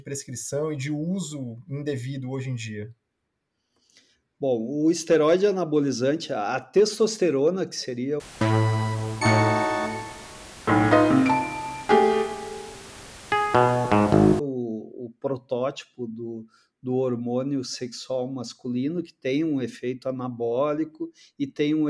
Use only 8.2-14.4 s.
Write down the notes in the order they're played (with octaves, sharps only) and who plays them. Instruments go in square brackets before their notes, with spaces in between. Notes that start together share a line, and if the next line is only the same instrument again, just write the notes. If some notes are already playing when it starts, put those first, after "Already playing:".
[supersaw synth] A2 [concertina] B5
[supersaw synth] A2 C#7 [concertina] D#4 F#4 A5
[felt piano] B1 A2
D#4 F4 B4 D#5
C3
A5 D7
A3 G4 G#4
[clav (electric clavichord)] G#4
B2
G#2
G#1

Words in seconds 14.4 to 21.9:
o, o protótipo do, do hormônio sexual masculino, que tem um efeito anabólico e tem um